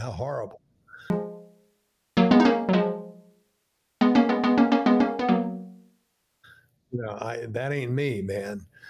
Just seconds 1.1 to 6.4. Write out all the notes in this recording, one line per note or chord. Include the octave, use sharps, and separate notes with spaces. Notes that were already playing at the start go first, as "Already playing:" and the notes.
Already playing: F3 G#3
F#3 A#3
G#3 B3
D#4
A#3 C#4
F#3
F3 G#3
G#3 B3
A#3 C#4
G#3 B3
G#3 B3
A#3 C#4
A#3 C#4
G#3 B3
A#3 C#4
B3
F#3 A#3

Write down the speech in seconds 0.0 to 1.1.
How horrible.